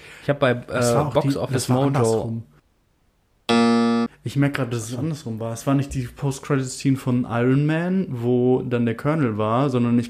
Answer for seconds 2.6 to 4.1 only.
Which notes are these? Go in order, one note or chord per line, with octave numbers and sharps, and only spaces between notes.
A#2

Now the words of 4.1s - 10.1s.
Ich merke gerade, dass es andersrum war. Es war nicht die Post-Credit-Scene von Iron Man, wo dann der Colonel war, sondern ich